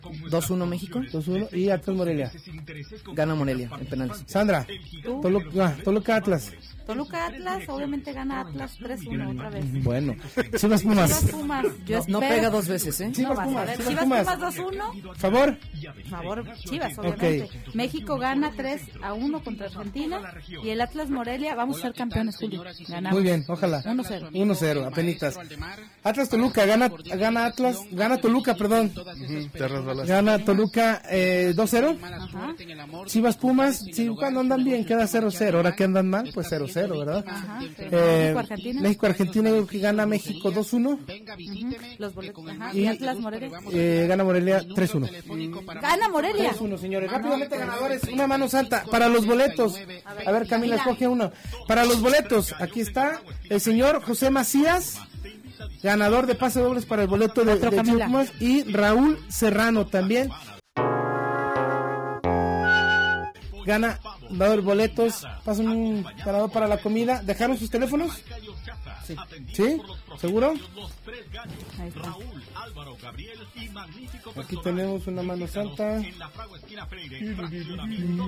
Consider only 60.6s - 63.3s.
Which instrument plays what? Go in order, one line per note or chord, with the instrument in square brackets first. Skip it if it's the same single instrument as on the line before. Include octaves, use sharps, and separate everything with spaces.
[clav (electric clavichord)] B2 D3 F#4 [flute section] C#4 F4 G#4
[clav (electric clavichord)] C3
[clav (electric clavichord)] F2 [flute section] G4 G#5
[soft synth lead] F#6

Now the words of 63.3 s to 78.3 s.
gana ganador boletos, pasan un ganador para la comida. ¿Dejaron sus teléfonos? Sí. ¿Sí? ¿Seguro? Ahí está. Aquí tenemos una mano santa.